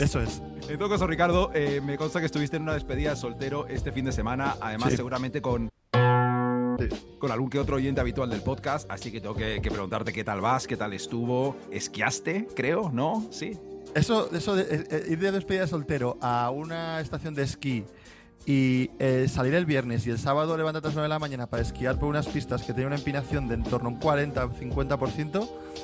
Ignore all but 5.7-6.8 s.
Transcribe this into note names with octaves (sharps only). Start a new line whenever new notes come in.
B2